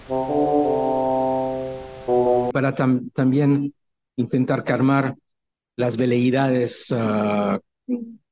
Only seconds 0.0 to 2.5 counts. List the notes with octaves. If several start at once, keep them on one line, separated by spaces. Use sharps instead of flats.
C3
D3
D3
C3
B2
B2